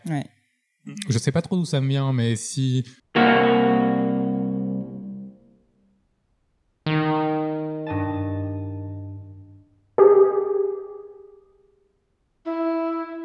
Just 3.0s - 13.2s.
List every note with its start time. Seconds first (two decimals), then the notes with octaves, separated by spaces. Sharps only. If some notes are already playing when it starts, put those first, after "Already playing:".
3.16 C2 A#3 F#4
6.86 D#3
7.86 G2 D#5 A5
9.98 G4 G#4
12.46 E4